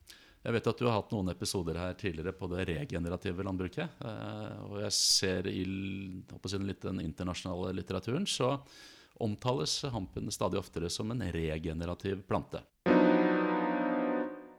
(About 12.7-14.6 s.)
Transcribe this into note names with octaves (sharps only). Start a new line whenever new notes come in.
F3 F#3 B3 D4 D#4